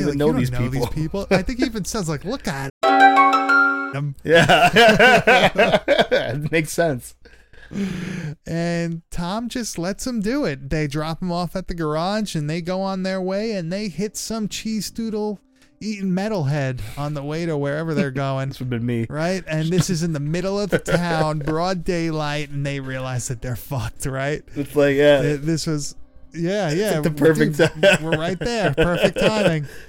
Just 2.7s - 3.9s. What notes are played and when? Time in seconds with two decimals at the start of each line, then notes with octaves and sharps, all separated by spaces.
2.83 C#4 G4 E5
3.00 G5
3.16 C#6
3.33 E6
3.49 F6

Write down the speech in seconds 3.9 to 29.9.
him." yeah, it makes sense. And Tom just lets them do it. They drop him off at the garage and they go on their way and they hit some cheese doodle eating metalhead on the way to wherever they're going. this would have been me. Right? And this is in the middle of the town, broad daylight, and they realize that they're fucked, right? It's like yeah, This was yeah, yeah. like the perfect dude, time. We're right there. Perfect timing.